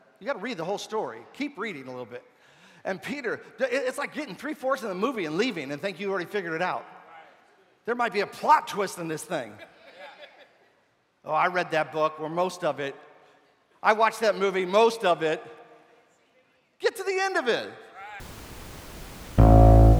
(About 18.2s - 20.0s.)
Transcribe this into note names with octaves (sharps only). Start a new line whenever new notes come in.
A1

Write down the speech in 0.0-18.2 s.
You got to read the whole story. Keep reading a little bit. And Peter, it's like getting three fourths of the movie and leaving and think you already figured it out. There might be a plot twist in this thing. Oh, I read that book, or most of it. I watched that movie, most of it. Get to the end of it.